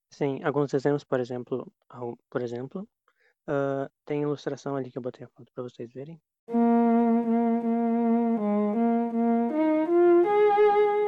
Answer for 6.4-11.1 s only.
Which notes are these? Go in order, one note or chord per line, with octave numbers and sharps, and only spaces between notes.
A#3
A#3
A#3
G#3
A#3
A#3
D#4
F4
G#4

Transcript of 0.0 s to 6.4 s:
Sim, alguns exemplos, por exemplo, por exemplo, ah, tem ilustração ali que eu botei a foto para vocês verem.